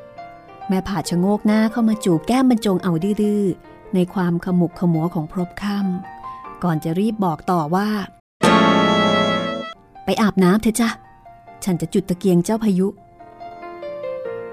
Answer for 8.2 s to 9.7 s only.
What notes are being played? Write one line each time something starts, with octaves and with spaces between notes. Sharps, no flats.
A1 E2 F3 G#3 A3 C#4 C#5 E5